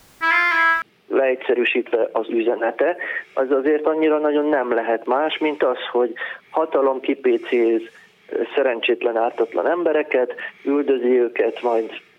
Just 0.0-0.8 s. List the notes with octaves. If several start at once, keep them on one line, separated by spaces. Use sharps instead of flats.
E4
F4
E4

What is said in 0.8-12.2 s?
leegyszerűsítve az üzenete, az azért annyira nagyon nem lehet más, mint az, hogy hatalom kipécéz szerencsétlen, ártatlan embereket, üldözi őket, majd